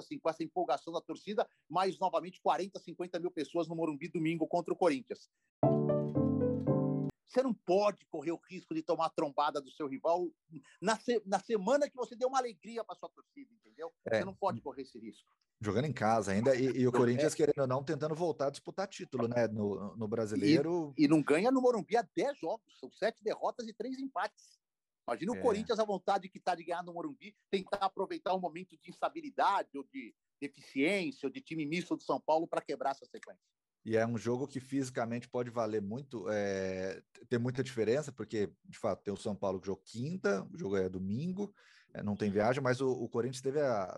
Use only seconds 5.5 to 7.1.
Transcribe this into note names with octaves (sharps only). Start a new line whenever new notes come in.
D3 F#3 A3 E5
D5
G2 D3 A3 C4 C5
B4
D3 G3 C4 C5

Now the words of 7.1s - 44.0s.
Você não pode correr o risco de tomar a trombada do seu rival na, se, na semana que você deu uma alegria para sua torcida, entendeu? É. Você não pode correr esse risco. Jogando em casa ainda, e, e o Corinthians, é. querendo ou não, tentando voltar a disputar título, né? No, no brasileiro. E, e, não ganha no Morumbi há 10 jogos, são sete derrotas e três empates. Imagina é. o Corinthians à vontade que está de ganhar no Morumbi, tentar aproveitar um momento de instabilidade ou de deficiência ou de time misto do São Paulo para quebrar essa sequência. E é um jogo que fisicamente pode valer muito, é, ter muita diferença, porque, de fato, tem o São Paulo que jogou quinta, o jogo é domingo, é, não tem viagem, mas o, o Corinthians teve a,